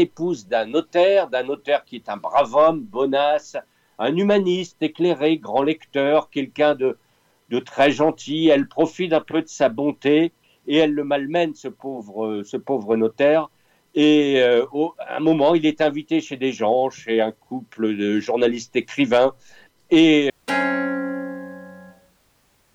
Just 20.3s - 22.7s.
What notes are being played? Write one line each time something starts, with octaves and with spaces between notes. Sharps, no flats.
F#2 C4 C#4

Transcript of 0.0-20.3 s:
épouse d'un notaire, d'un notaire qui est un brave homme, bonasse, un humaniste éclairé, grand lecteur, quelqu'un de de très gentil. Elle profite un peu de sa bonté et elle le malmène, ce pauvre, ce pauvre notaire. Et euh, au, à un moment, il est invité chez des gens, chez un couple de journalistes écrivains. Et